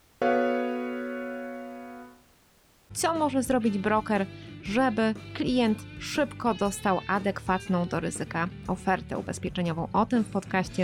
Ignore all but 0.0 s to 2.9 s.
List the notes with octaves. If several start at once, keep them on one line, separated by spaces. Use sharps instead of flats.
B3 F#4 A4 B4 C#5 F5